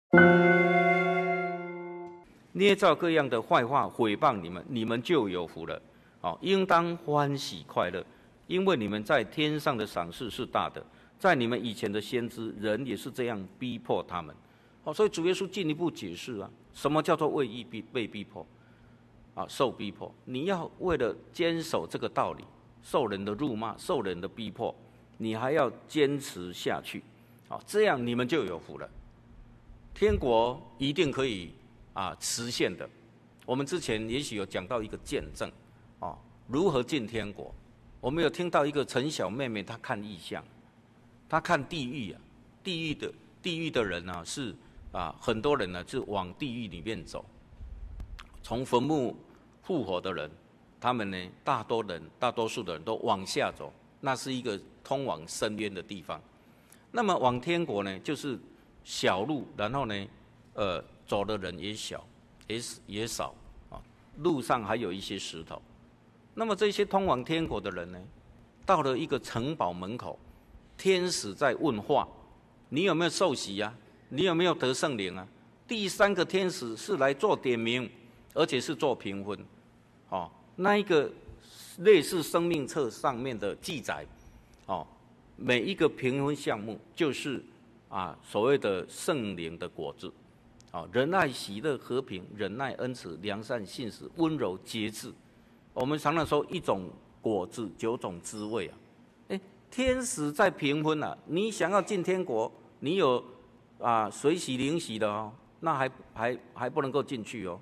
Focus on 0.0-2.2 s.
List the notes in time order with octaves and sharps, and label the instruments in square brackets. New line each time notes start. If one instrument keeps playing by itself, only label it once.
[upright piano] F3 F#6 [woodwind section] F#4 C#5 F5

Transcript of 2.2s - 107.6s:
捏造各样的坏话毁谤你们，你们就有福了。哦，应当欢喜快乐，因为你们在天上的赏赐是大的。在你们以前的先知，人也是这样逼迫他们。哦，所以主耶稣进一步解释啊，什么叫做为义逼被逼迫？啊，受逼迫，你要为了坚守这个道理，受人的辱骂，受人的逼迫。”你还要坚持下去，好，这样你们就有福了。天国一定可以啊实现的。我们之前也许有讲到一个见证，哦，如何进天国？我们有听到一个陈小妹妹，她看异象，她看地狱啊，地狱的地狱的人呢、啊、是啊很多人呢是往地狱里面走，从坟墓复活的人，他们呢大多人大多数的人都往下走。那是一个通往深渊的地方，那么往天国呢，就是小路，然后呢，呃，走的人也小，也也少啊，路上还有一些石头。那么这些通往天国的人呢，到了一个城堡门口，天使在问话：你有没有受洗呀？你有没有得圣灵啊？第三个天使是来做点名，而且是做评分，哦，那一个。类似生命册上面的记载，哦，每一个评分项目就是啊所谓的圣灵的果子，啊仁爱、喜乐、和平、忍耐、恩慈、良善、信实、温柔、节制。我们常常说一种果子九种滋味啊！哎，天使在评分啊，你想要进天国，你有啊随喜灵喜的哦，那还还还不能够进去哦。